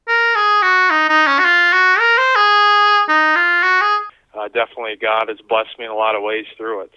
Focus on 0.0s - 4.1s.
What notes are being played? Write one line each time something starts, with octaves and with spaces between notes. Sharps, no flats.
A#4
G#4
F#4
D#4
D#4
C#4
F#4
F4
F#4
A#4
C5
G#4
D#4
F4
F#4
G#4